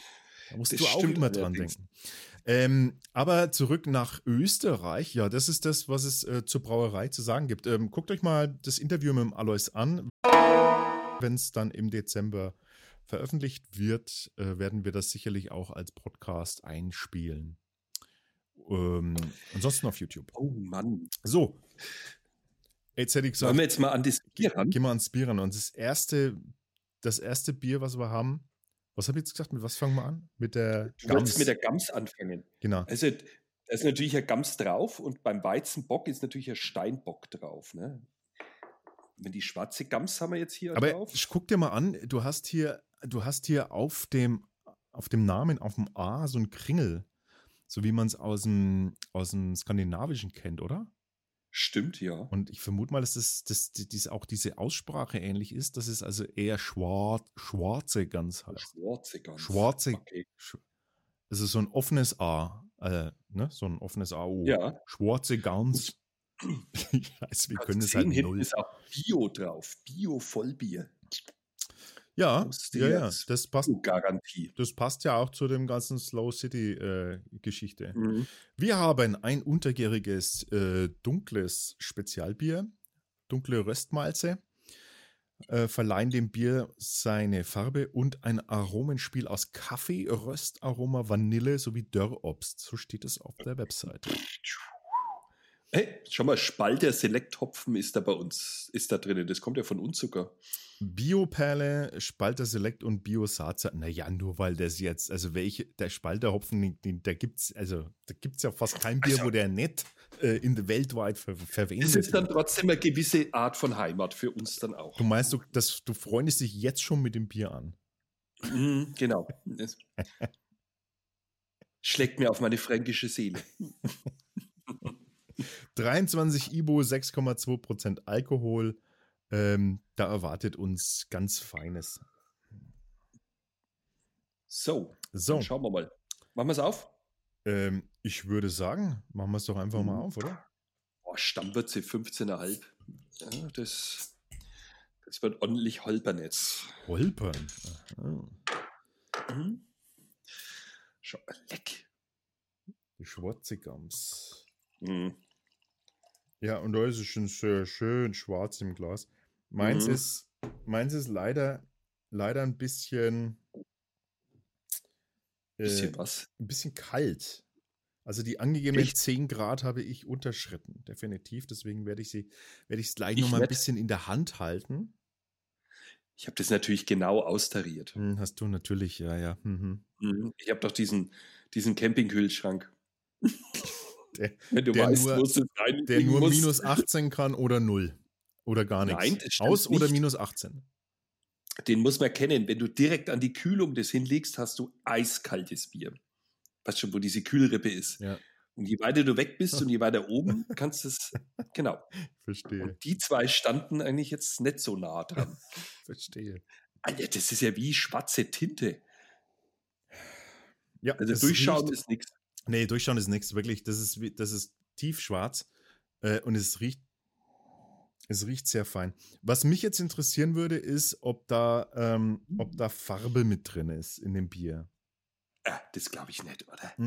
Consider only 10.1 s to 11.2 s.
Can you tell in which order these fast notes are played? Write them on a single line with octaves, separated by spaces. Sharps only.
B3 A#3 E3